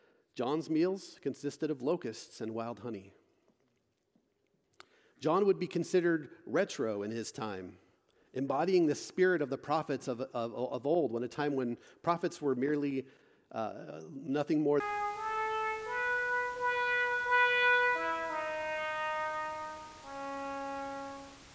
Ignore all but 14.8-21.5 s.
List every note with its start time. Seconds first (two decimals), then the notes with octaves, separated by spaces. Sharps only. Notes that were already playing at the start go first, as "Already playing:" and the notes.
Already playing: G#4
15.17 A4
15.86 B4
16.56 B4
17.26 B4
17.96 E4
18.30 D#4
20.04 C#4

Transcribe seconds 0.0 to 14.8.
John's meals consisted of locusts and wild honey. John would be considered retro in his time, embodying the spirit of the prophets of, of, of old, when a time when prophets were merely uh, nothing more